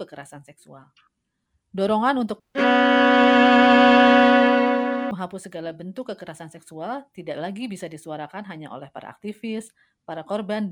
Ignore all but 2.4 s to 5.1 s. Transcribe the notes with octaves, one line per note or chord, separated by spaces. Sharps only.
B3 C#4